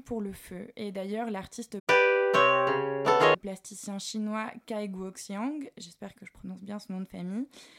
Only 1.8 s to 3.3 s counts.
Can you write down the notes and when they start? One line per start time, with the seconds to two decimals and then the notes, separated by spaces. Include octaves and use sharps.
1.89 G4 B4 D5
2.33 C3 C4 C#5
2.67 C#3
3.05 A3 B3 A4
3.20 D#3 F4 G#4 C#5 D#5